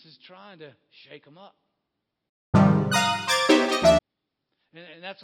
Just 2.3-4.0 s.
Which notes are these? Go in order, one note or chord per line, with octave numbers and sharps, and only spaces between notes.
G#2 C3 D#3 F3 G3
F5 A#5 D#6 F#6
C5 A#5 D6 G#6 A6
B3 D#4 G4 C5 C#5 E5
G4 D#5
D#2 F3 D4 E5